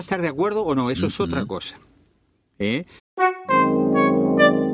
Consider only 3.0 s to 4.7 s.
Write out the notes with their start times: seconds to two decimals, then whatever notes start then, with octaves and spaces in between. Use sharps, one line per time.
3.18 F#4
3.47 F#2 D#3 G#3 C4 C5
3.92 C#5
4.37 D5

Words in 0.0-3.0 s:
estar de acuerdo o no, eso es otra cosa. ¿Eh?